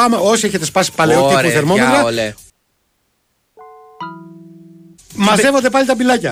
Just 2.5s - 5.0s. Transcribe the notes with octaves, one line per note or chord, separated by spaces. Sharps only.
A4 F#5 C6
E3 F#3 E4 B5 D#6 F6